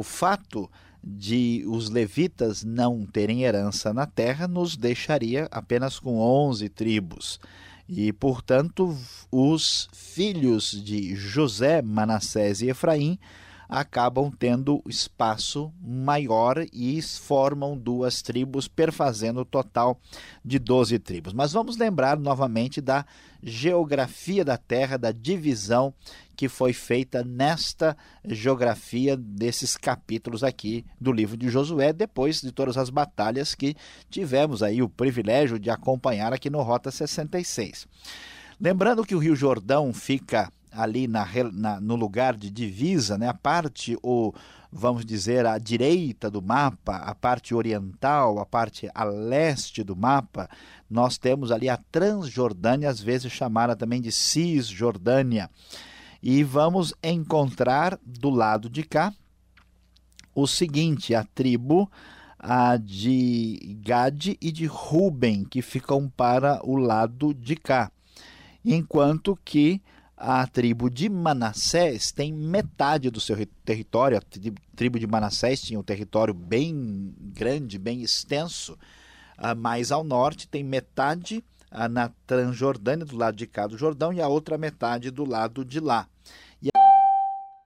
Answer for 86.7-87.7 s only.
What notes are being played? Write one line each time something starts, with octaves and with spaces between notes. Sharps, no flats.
G5